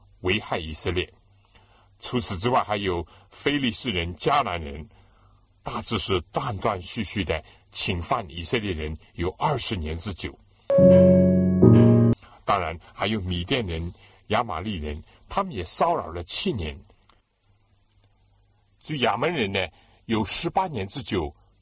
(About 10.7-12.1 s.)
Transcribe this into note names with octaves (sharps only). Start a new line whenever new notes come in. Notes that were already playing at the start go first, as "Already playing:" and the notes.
Already playing: C#5
F#2 C#3 F3
A#2 G#3 D#4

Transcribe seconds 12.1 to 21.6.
当然还有米甸人、亚玛利人，他们也骚扰了七年。据亚门人呢，有十八年之久